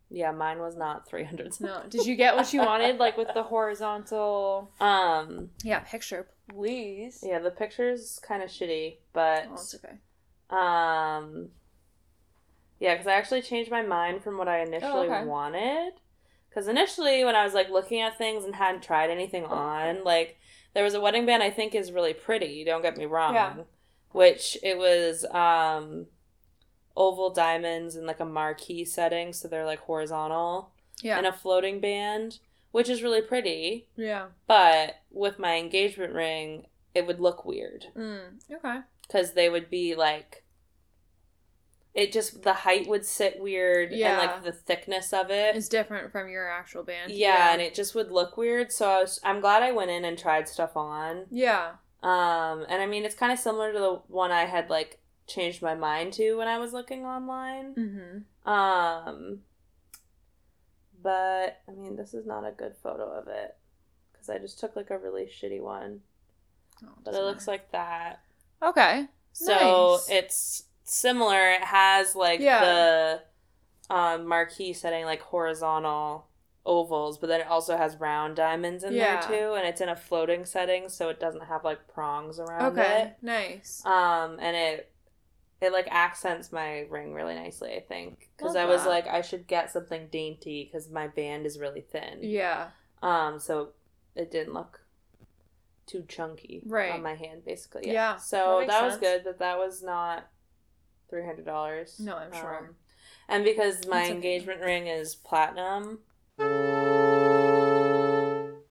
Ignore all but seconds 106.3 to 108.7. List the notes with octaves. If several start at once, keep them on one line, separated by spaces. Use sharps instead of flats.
C#3 A4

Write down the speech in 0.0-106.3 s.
Yeah, mine was not 300. No. Did you get what you wanted, like with the horizontal? Um, Yeah. Picture, please. yeah, the picture's kind of shitty, but Oh, it's okay. um, yeah, because I actually changed my mind from what I initially okay. wanted. Because initially, when I was like looking at things and hadn't tried anything on, like there was a wedding band I think is really pretty. Don't get me wrong. Yeah. Which it was um, oval diamonds in like a marquee setting, so they're like horizontal, Yeah. and a floating band, which is really pretty. yeah. But with my engagement ring, it would look weird Mm. Okay. because they would be like it just the height would sit weird Yeah. and like the thickness of it It's different from your actual band. yeah, and it just would look weird so I was, i'm glad i went in and tried stuff on Yeah. um and i mean it's kind of similar to the one i had like changed my mind to when i was looking online Mm-hmm. um but i mean this is not a good photo of it because i just took like a really shitty one but it looks like that okay. So Nice. it's similar. It has like Yeah. the um, marquee setting, like horizontal ovals, but then it also has round diamonds in Yeah. there too, and it's in a floating setting, so it doesn't have like prongs around it. Okay. Nice. Um, and it it like accents my ring really nicely. I think because I was that. like I should get something dainty because my band is really thin. Yeah. Um, so it didn't look too chunky Right. on my hand, basically. Yeah, So that that, was good, but that was not three hundred dollars. No, I'm sure. and because my okay. engagement ring is platinum,